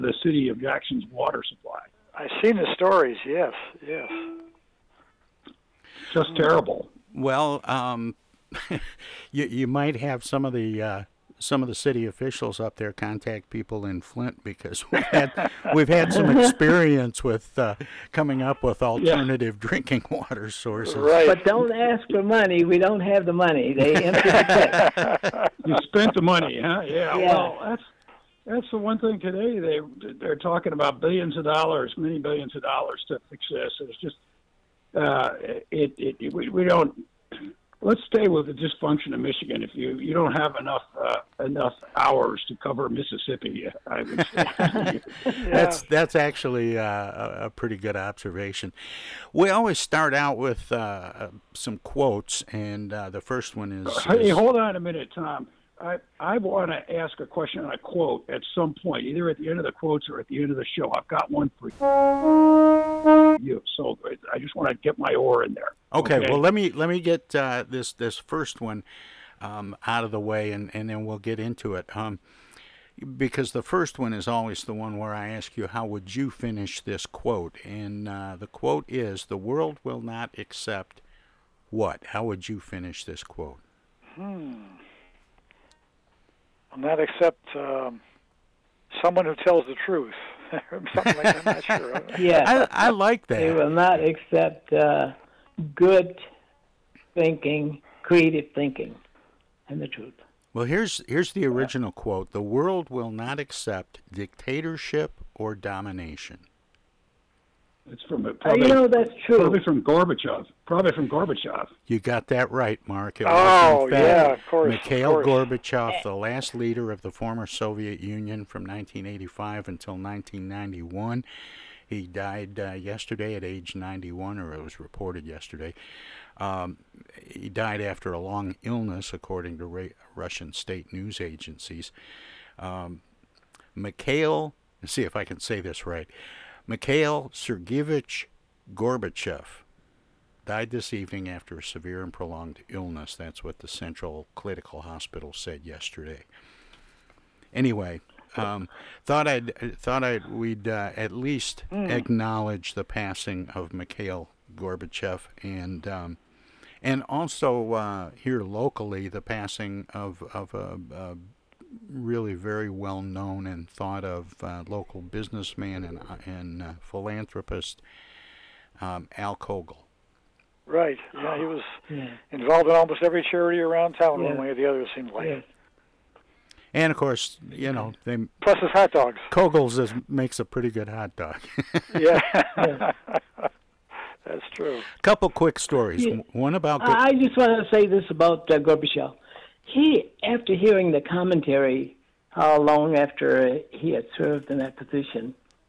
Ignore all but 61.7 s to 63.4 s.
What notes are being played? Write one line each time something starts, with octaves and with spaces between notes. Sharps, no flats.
C#4
D#4
D#4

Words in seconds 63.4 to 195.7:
you, so I just want to get my oar in there. Okay, well let me let me get uh, this this first one um, out of the way, and, and then we'll get into it. Um, because the first one is always the one where I ask you, how would you finish this quote? And uh, the quote is, "The world will not accept what." How would you finish this quote? Hmm. Will not accept um, someone who tells the truth. something like that. I'm not sure. Yeah. I, I like that. They will not accept uh, good thinking, creative thinking, and the truth. Well, here's here's the original quote: "The world will not accept dictatorship or domination." It's from Uh, probably, you know, that's true. probably from Gorbachev. Probably from Gorbachev. You got that right, Mark. It Oh, in fact, yeah, of course, of Mikhail course. Gorbachev, the last leader of the former Soviet Union from 1985 until 1991. He died uh, yesterday at age 91, or it was reported yesterday. Um, he died after a long illness, according to Ra- Russian state news agencies. Um, Mikhail, let's see if I can say this right. Mikhail Sergeyevich Gorbachev died this evening after a severe and prolonged illness. That's what the Central Clinical Hospital said yesterday. Anyway, um, thought I'd thought I'd we'd uh, at least acknowledge the passing of Mikhail Gorbachev and um, and also uh, here locally the passing of of a, a really very well known and thought of uh, local businessman and and uh, philanthropist um, Al Koegel. Right. Yeah, he was Yeah. involved in almost every charity around town, Yeah. one way or the other. It seemed like. Yes. And of course, you know, they Plus his hot dogs. Koegel's is, makes a pretty good hot dog. Yeah. That's true. A Couple quick stories. Yeah. One about Go- I I just want to say this about uh, Gorbachev. He, after hearing the commentary, how long after he had served in that position,